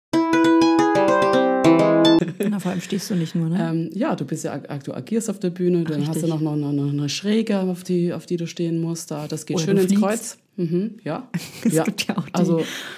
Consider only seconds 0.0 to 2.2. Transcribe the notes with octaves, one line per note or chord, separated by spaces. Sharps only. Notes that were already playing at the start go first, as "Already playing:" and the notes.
E4
B4
B4
G#5
G#4
G3
C5
G4
C4
E3
G#3
A5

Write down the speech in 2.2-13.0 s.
Na, vor allem stehst du nicht nur, ne? Ähm, ja, du bist ja, du agierst auf der Bühne, Ach, dann richtig. hast du noch eine, eine, Schräge, auf die, auf die du stehen musst. Da, das geht oder schön ins fliegst. Kreuz. Mhm, ja. es ja. gibt ja auch die. Also